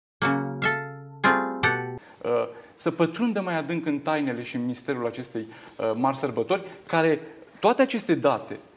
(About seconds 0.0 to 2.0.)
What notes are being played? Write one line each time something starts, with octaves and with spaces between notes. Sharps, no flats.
C#3 F#3 A#3
A4 E5 F5
G3 A3 C4 F4 G#4
B2 G4 A4 F#5